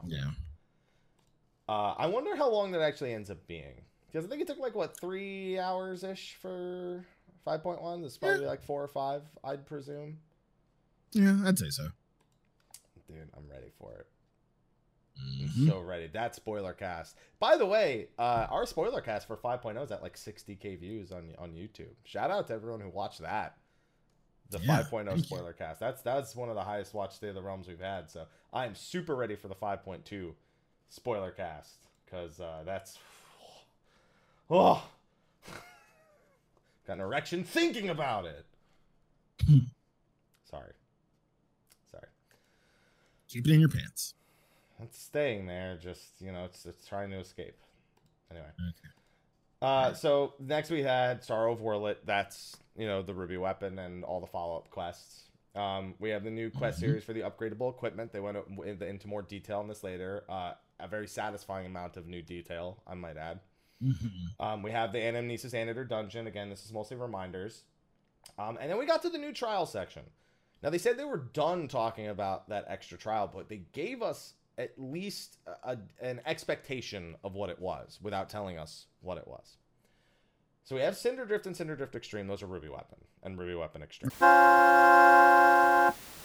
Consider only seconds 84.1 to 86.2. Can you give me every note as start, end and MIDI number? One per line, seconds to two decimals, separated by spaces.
84.21 85.88 61
84.21 85.88 65
84.21 85.88 72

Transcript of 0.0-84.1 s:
Yeah. Uh, I wonder how long that actually ends up being, because I think it took like what three hours ish for five point one. This probably Yeah. like four or five, I'd presume. Yeah, I'd say so. Dude, I'm ready for it. Mhm. So ready. That spoiler cast. By the way, uh, our spoiler cast for 5.0 is at like 60k views on on YouTube. Shout out to everyone who watched that. The Yeah, 5.0 thank you. spoiler cast. That's that's one of the highest watched State of the Realms we've had. So I am super ready for the 5.2 spoiler cast because uh, that's oh got an erection thinking about it. Sorry, sorry. Keep it in your pants. It's staying there, just you know, it's it's trying to escape. Anyway. Okay. Uh, so next we had Sorrow of Werlyt. That's you know the Ruby weapon and all the follow up quests. Um, we have the new quest series for the upgradable equipment. They went into more detail on this later. Uh, a very satisfying amount of new detail, I might add. Um, we have the Anamnesis Anyder Dungeon. Again, this is mostly reminders. Um, and then we got to the new trial section. Now, they said they were done talking about that extra trial, but they gave us at least a, an expectation of what it was without telling us what it was. So we have Cinder Drift and Cinder Drift Extreme. Those are Ruby Weapon and Ruby Weapon Extreme.